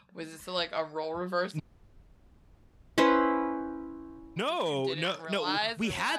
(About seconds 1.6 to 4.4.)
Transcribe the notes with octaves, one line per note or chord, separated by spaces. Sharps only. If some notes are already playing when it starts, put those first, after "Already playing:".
C#4 E4 B4 C5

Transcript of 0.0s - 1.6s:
Was this like a role reversal?